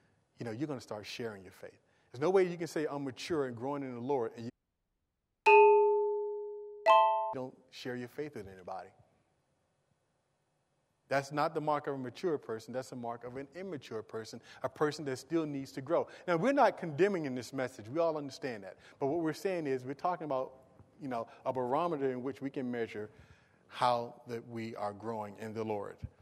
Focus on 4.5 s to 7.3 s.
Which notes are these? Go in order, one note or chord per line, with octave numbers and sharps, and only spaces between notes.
G#4 A5 D#7
E5 A5 C6